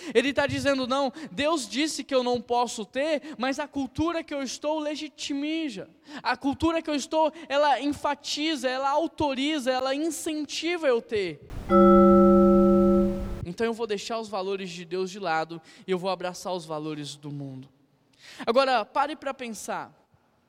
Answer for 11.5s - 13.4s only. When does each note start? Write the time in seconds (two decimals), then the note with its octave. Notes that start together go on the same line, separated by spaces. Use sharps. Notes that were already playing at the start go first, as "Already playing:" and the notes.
11.69 G3 F4 C#5 E6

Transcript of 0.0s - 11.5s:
Ele está dizendo: não, Deus disse que eu não posso ter, mas a cultura que eu estou legitimiza. A cultura que eu estou, ela enfatiza, ela autoriza, ela incentiva eu ter.